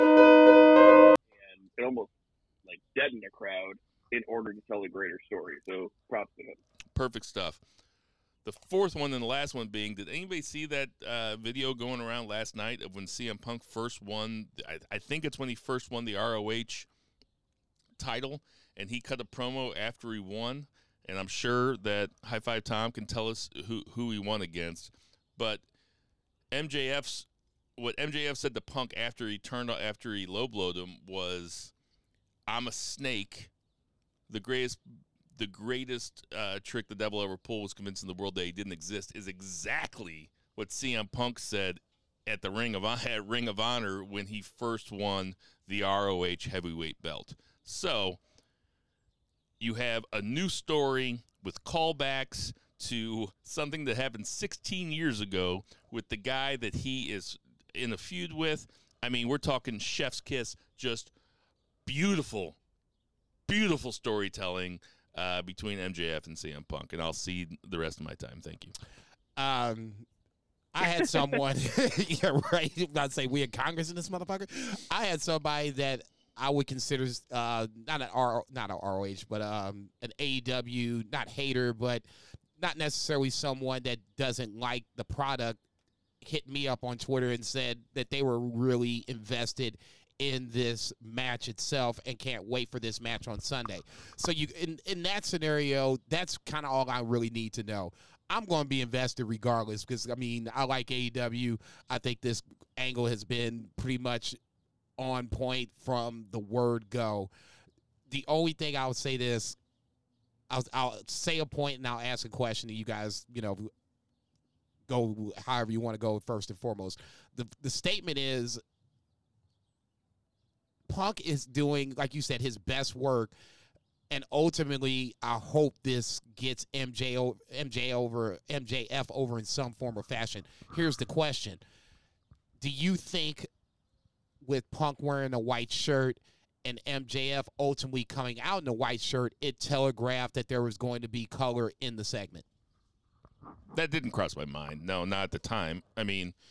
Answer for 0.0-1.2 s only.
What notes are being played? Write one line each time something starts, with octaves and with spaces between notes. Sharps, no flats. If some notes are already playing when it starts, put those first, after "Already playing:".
Already playing: D#4 B4
B4
B4
C5
B4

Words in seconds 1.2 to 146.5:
and it almost like deadened a crowd in order to tell a greater story. So props to him. perfect stuff. The fourth one and the last one being, did anybody see that uh, video going around last night of when CM Punk first won? I, I think it's when he first won the ROH title, and he cut a promo after he won. And I'm sure that High Five Tom can tell us who who he won against. But MJF's what MJF said to Punk after he turned after he low blowed him was, "I'm a snake." The greatest the greatest uh, trick the devil ever pulled was convincing the world that he didn't exist is exactly what CM Punk said at the Ring of at Ring of Honor when he first won the ROH heavyweight belt. So you have a new story with callbacks to something that happened 16 years ago with the guy that he is in a feud with. I mean, we're talking chef's kiss, just beautiful, beautiful storytelling uh, between MJF and CM Punk. And I'll see the rest of my time. Thank you. um, I had someone, yeah, right. I'm not saying we had Congress in this motherfucker. I had somebody that I would consider uh, not an R, not an ROH, but um, an AEW, not hater, but not necessarily someone that doesn't like the product. Hit me up on Twitter and said that they were really invested in this match itself and can't wait for this match on Sunday. So you in in that scenario, that's kind of all I really need to know. I'm going to be invested regardless because I mean I like AEW. I think this angle has been pretty much on point from the word go. The only thing I would say this, I'll, I'll say a point and I'll ask a question to you guys. You know, go however you want to go first and foremost. The the statement is Punk is doing, like you said, his best work and ultimately, I hope this gets MJ o- MJ over MJF over in some form or fashion. Here's the question: Do you think with Punk wearing a white shirt and MJF ultimately coming out in a white shirt, it telegraphed that there was going to be color in the segment? That didn't cross my mind. No, not at the time. I mean,